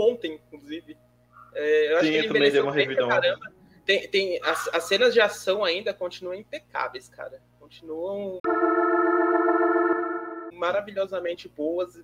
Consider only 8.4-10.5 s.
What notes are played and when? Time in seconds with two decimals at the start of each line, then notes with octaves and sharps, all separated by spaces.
8.44 E4 F4 A4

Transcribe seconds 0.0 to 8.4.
ontem, inclusive. É, eu acho Sim, que eu ele envelheceu uma bem revidão pra caramba. Tem, tem, as, as cenas de ação ainda continuam impecáveis, cara. Continuam